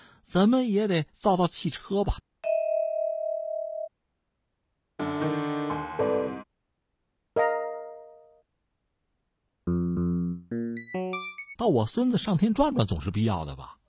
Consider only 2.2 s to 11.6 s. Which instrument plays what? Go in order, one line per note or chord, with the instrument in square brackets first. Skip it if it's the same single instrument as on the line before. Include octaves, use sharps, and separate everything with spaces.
[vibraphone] D#5 E5
[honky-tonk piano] F#2 [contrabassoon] D3
[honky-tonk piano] D#3 D#4
D#2 C6
[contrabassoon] C2 [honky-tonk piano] G#2 [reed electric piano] A4 B4 D5
[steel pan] A#4 D#5 F5 A#5
[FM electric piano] F2
F2
A#2
B6
F#3
D6
C#7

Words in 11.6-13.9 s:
到我孙子上天转转总是必要的吧？